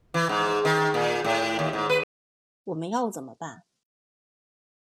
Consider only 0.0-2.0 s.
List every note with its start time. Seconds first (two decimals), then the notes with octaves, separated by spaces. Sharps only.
0.14 E3
0.29 G#2
0.65 D#3
0.94 A#2
1.24 A2
1.59 D#2
1.73 G#2
1.90 B4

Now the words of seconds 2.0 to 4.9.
我们要怎么办？